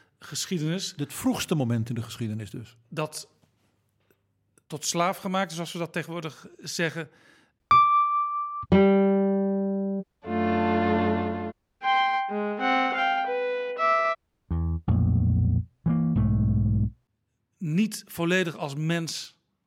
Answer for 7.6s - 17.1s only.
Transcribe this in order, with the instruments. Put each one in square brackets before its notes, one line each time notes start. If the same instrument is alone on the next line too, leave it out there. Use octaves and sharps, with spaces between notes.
[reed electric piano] D6
[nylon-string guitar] G3
[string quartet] F#2 A3 D4 F4
[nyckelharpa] G5 C6
G#3
C4 F#5
F5 G5
B4
E5 D6
[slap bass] E2
B1 F2 A#2 A3
E3 F#3 A#3
B1 G#2 A3